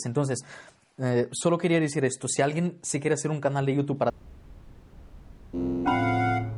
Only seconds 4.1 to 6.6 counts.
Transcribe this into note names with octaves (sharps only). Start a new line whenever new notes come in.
C2 F2
A2 C#3 C#4 F5 F#5 B5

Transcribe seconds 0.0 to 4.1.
Entonces, eh, solo quería decir esto, si alguien se quiere hacer un canal de YouTube para